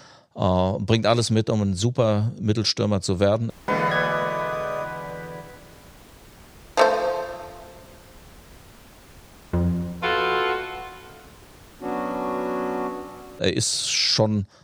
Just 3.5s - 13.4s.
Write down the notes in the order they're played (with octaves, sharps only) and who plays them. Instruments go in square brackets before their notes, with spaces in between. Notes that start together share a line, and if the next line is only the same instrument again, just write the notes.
[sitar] E2 B2 D3 [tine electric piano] G#3 A#3 [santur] B4 [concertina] G#5
[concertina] G#3 D5 D#6 [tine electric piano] G#6
[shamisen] F3 A3 C5
[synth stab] F2
[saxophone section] B2 F4 F#4 A4
[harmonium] F#3 B3 C#4 D4 F#4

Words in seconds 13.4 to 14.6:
Er ist schon